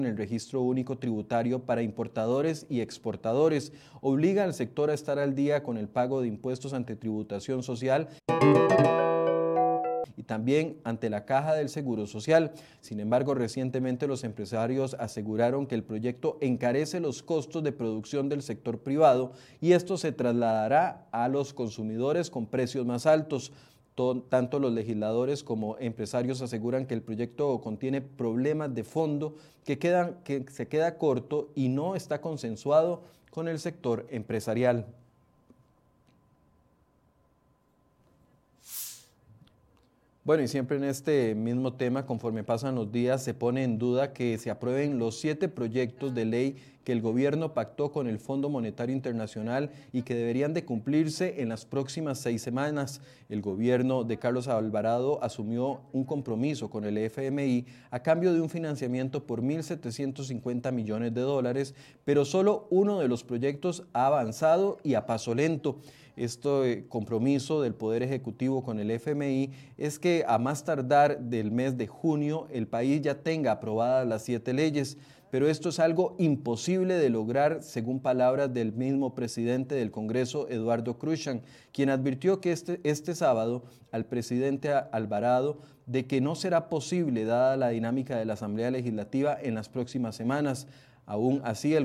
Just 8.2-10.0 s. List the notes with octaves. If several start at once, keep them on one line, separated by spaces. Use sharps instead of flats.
E3
D3 G4
E3
F#3 E5
D3
E3
C#5
C#5
F#5
B4